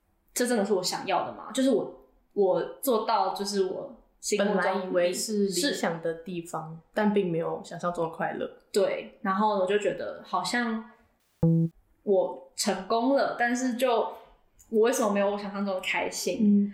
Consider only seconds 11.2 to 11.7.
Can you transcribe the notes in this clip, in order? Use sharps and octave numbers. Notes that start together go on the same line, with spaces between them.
E3